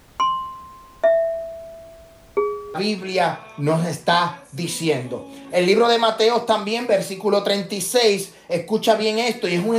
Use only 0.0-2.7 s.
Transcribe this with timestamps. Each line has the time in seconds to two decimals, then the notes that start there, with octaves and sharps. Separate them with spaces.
0.20 C6
1.04 E5
2.37 G#4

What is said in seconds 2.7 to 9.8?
Biblia nos está diciendo. El libro de Mateo también, versículo 36, escucha bien esto y es una